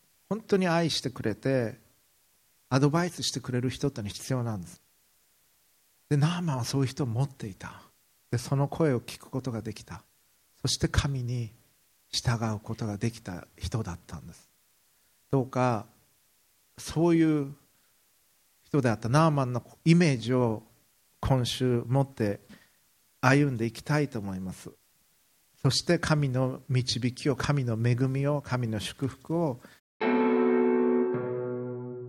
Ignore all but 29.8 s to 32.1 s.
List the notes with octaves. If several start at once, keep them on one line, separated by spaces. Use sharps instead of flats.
B3 C4 F#4 A4
B2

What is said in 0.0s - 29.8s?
本当に愛してくれてアドバイスしてくれる人ってのは必要なんです。でナーマンはそういう人を持っていた。でその声を聞くことができた。そして神に従うことができた人だったんです。どうかそういう人であったナーマンのイメージを今週持って歩んでいきたいと思います。そして神の導きを神の恵みを神の祝福を